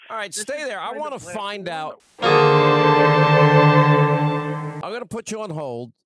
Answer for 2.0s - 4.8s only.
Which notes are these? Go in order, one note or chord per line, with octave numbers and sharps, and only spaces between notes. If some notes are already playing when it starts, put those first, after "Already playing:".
D3 D#3 A#3 F#4 G#4 C5 D5 A5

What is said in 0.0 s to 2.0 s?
All right, stay there. I want to find out.